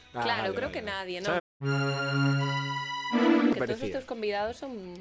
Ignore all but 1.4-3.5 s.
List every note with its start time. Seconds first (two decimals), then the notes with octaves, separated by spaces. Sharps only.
1.60 C#3 F6
2.37 B5
3.09 A#3 B3 D4 E4